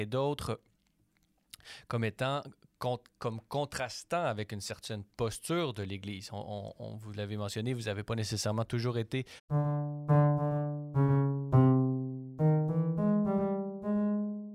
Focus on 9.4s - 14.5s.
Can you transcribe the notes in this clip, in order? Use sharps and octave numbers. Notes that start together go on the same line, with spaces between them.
D3
D3
D3
C#3
C3
D#3
E3
G#3
G3
G#3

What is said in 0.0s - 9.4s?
d'autre comme étant comme contrastant avec une certaine posture de l'Église. On, vous l'avez mentionné, vous n'avez pas nécessairement toujours été